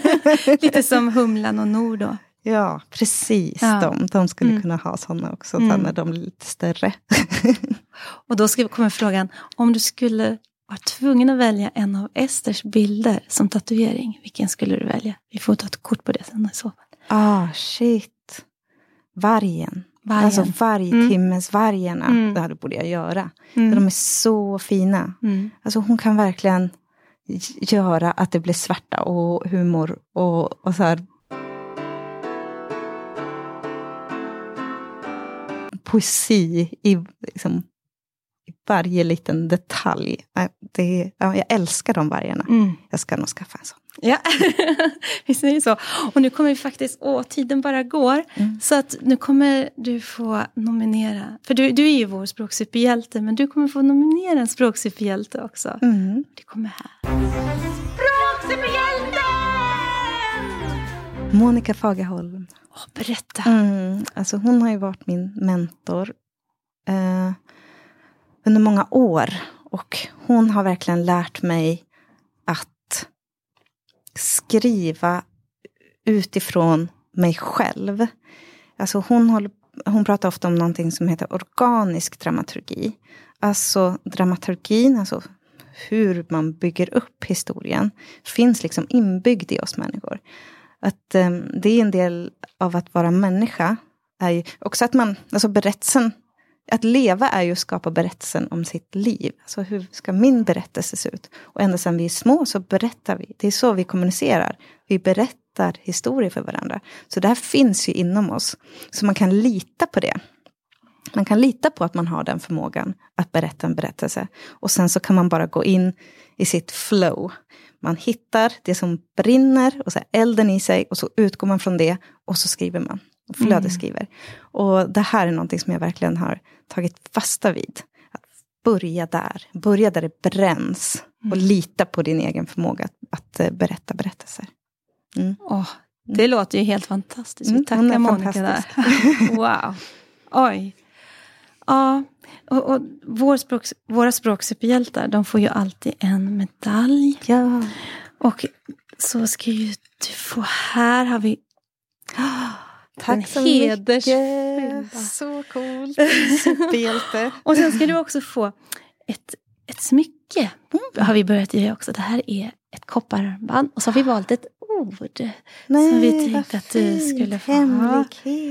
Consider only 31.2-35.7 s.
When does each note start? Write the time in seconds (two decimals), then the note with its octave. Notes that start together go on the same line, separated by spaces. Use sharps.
31.31 D3 G3 C4 E4
31.77 D3 G3 C4 E4
32.23 F#3 B3 E4 A4
32.70 F#3 B3 E4 A4
33.16 D3 F#3 C4 E4 A4
33.63 D3 F#3 C4 E4 A4
34.09 F#3 A3 C4 E4 A4
34.56 F#3 A3 C4 E4 A4
35.02 A2 G3 B3 D4
35.48 A2 G3 B3 D4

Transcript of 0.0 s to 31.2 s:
Lite som Humlan och Nor då. Ja, precis. Ja. De, de skulle Mm. kunna ha sådana också, Mm. sen när de blir lite större. Och då kommer frågan, om du skulle vara tvungen att välja en av Esters bilder som tatuering, vilken skulle du välja? Vi får ta ett kort på det sen i så fall. Ah, shit. Vargen. Vargen. Alltså vargtimmesvargarna. Mm. Det här borde jag göra. Mm. De är så fina. Mm. Alltså hon kan verkligen göra att det blir svärta och humor och, och så här